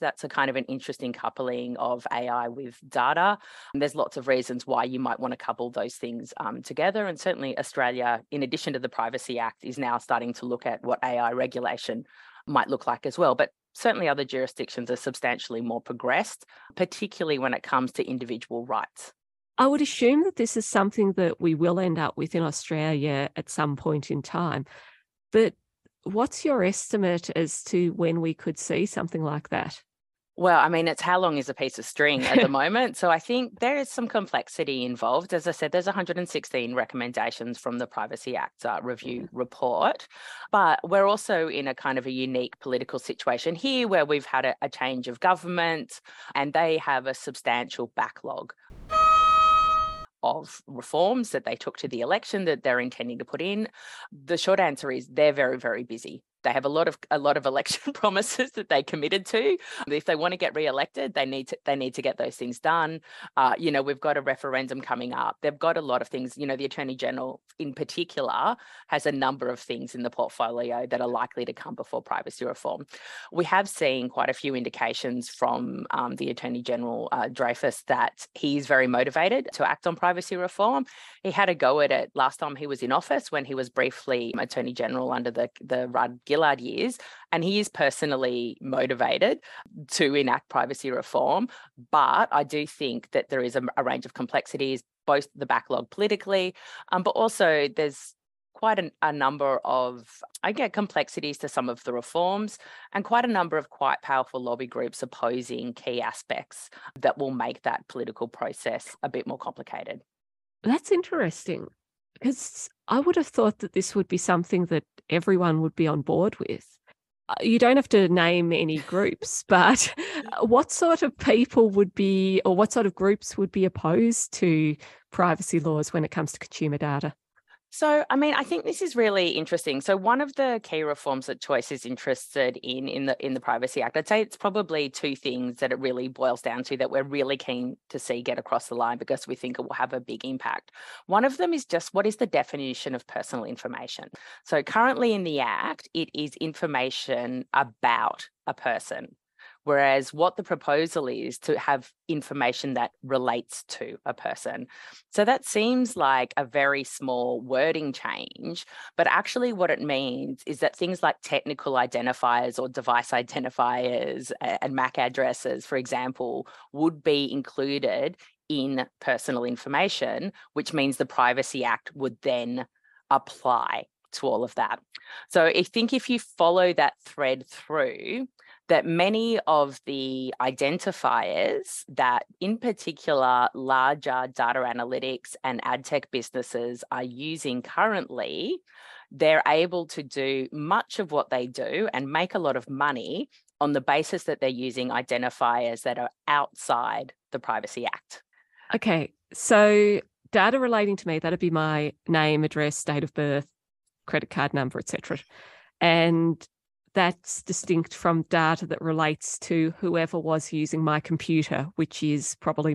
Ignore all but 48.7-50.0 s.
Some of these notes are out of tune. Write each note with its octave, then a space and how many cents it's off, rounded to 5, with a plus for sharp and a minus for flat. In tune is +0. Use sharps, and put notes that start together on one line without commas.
D#5 +35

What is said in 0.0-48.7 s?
That's a kind of an interesting coupling of AI with data. And there's lots of reasons why you might want to couple those things um, together. And certainly, Australia, in addition to the Privacy Act, is now starting to look at what AI regulation might look like as well. But certainly, other jurisdictions are substantially more progressed, particularly when it comes to individual rights. I would assume that this is something that we will end up with in Australia at some point in time. But What's your estimate as to when we could see something like that? Well, I mean, it's how long is a piece of string at the moment. So I think there is some complexity involved. As I said, there's 116 recommendations from the Privacy Act uh, review report. But we're also in a kind of a unique political situation here where we've had a, a change of government and they have a substantial backlog